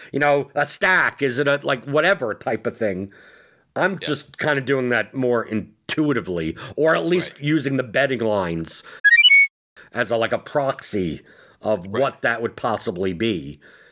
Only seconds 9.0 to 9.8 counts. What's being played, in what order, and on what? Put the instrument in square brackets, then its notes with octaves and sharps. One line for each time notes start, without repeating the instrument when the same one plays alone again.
[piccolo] G#6
A#6
D7
F#7
C#7